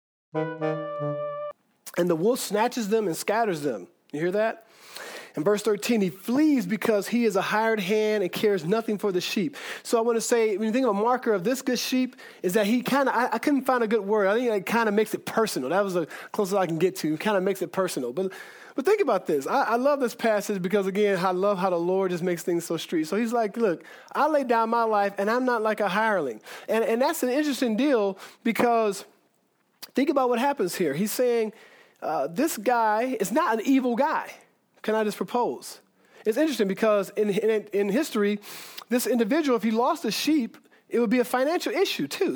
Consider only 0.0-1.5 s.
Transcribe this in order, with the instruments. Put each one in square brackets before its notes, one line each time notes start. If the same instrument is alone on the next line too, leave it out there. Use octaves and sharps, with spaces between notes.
[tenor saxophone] D#3 [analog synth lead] B4
[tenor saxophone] D#3 [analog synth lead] D5
[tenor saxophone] D3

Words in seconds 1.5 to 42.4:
And the wolf snatches them and scatters them. You hear that? In verse 13, he flees because he is a hired hand and cares nothing for the sheep. So I want to say, when you think of a marker of this good sheep, is that he kind of, I, I, couldn't find a good word. I think it kind of makes it personal. That was the closest I can get to. Kind of makes it personal. But but think about this. I, I, love this passage because, again, I love how the Lord just makes things so street. So he's like, look, I lay down my life and I'm not like a hireling. And, and that's an interesting deal because think about what happens here. He's saying, uh, this guy is not an evil guy. Can I just propose? It's interesting because in, in, in history, this individual, if he lost a sheep, it would be a financial issue too.